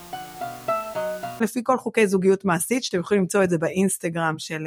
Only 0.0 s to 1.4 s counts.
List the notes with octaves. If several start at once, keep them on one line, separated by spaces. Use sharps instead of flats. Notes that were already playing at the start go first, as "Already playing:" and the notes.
Already playing: F3
D3 F#5
B2 F5
A3 E5
F#3 D#5
B2 F5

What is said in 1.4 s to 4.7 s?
לפי כל חוקי זוגיות מעשית, שאתם יכולים למצוא את זה באינסטגרם של